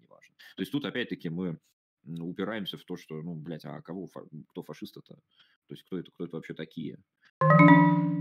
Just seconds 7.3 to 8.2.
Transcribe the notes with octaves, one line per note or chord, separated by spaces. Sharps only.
D#3
F3
D4
C#4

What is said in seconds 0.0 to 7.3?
не важен. То есть тут опять-таки мы упираемся в то, что, ну, блядь, а кого, кто фашист это? То есть кто это, кто это вообще такие?